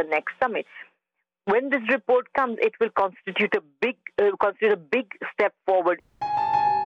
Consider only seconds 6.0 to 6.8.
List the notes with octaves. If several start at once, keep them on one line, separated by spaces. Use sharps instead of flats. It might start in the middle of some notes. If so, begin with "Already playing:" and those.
G#5
A5
G#5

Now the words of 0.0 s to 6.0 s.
the next summit when this report comes, it will constitute a big uh, constitute a big step forward